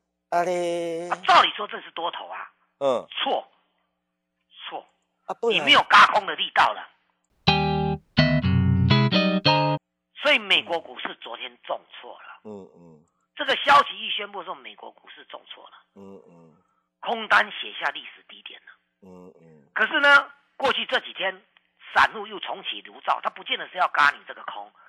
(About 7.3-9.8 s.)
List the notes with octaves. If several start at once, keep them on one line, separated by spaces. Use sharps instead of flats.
D#2 G3 G4 G5 G#5
D2 D#3 B3 D#5 E5
B1 F#2 A2 C3
C3 G#3 E4 G#4
F#3 G3 D#4 A#4 D5 D#5
D3 C5 D#5 G#5 A#5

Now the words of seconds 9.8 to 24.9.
所以美国股市昨天重挫了。嗯嗯。这个消息一宣布的时候，美国股市重挫了。嗯嗯。空单写下历史低点了。嗯嗯。可是呢，过去这几天。散户又重启炉灶，他不见得是要嘎你这个空，